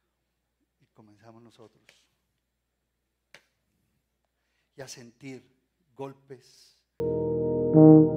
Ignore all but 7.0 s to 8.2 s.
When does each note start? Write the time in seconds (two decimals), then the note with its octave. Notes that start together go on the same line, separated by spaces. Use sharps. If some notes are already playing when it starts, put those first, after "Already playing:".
Already playing: E2 B2 G#3 D#4 A#4
7.74 D#3